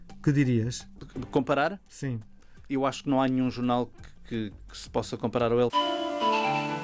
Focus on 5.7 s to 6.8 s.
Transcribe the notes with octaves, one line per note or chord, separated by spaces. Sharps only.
D4 B5
F4
E4
E4
D4
A3 B5
A5
D3 G5
A5
E3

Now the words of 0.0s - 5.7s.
que dirias? Comparar, Sim. eu acho que não há nenhum jornal que, que- que se possa comparar ao El